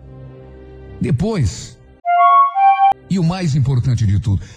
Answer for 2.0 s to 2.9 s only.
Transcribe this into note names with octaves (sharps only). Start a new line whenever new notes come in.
F5
C#6
G5